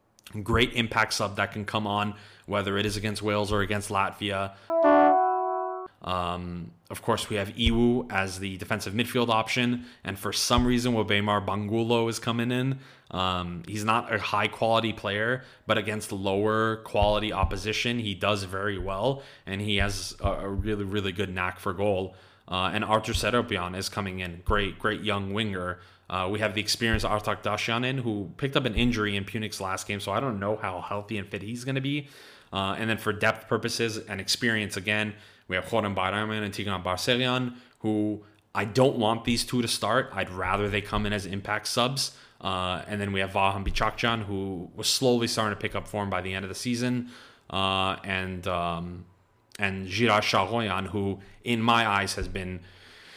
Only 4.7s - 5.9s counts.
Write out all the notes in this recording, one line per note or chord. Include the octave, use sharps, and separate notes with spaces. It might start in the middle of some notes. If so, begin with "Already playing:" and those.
Already playing: E4
D4 F#4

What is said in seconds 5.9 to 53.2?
Um, of course, we have Iwu as the defensive midfield option, and for some reason, Wbeymar Angulo is coming in. Um, he's not a high quality player, but against lower quality opposition, he does very well, and he has a, a really, really good knack for goal. Uh, and Artur Seropian is coming in, great, great young winger. Uh, we have the experienced Artak Dashyan, who picked up an injury in Pyunik's last game, so I don't know how healthy and fit he's going to be. Uh, and then for depth purposes and experience, again, we have Khoren Bayramyan and Tigran Barseghyan, who I don't want these two to start. I'd rather they come in as impact subs. Uh, and then we have Vahan Bichakhchyan, who was slowly starting to pick up form by the end of the season. Uh, and um, and Girard Sharoyan, who in my eyes has been